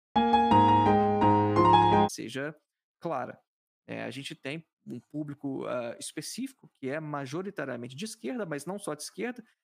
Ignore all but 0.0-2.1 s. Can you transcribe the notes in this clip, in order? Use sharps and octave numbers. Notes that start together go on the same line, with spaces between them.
A#3 G#5
G#5
G#2 A#5
A#5
G#3 G5
G#2 A#5
F3 C6
A#5
G#5
A#5
G#3 G5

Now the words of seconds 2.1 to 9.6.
seja clara. É, a gente tem um público uh, específico que é majoritariamente de esquerda, mas não só de esquerda.